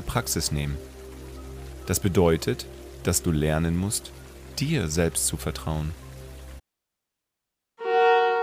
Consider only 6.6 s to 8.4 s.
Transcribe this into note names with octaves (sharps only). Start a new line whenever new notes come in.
F#4 A#4